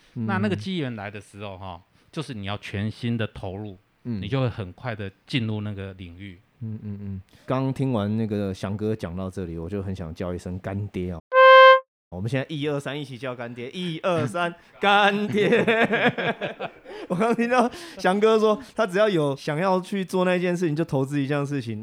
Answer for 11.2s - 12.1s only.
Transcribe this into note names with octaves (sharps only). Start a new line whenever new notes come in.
C5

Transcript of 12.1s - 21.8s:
我们现在一二三一起叫干爹，一二三干爹。我刚听到翔哥说，他只要有想要去做那件事情，就投资一件事情。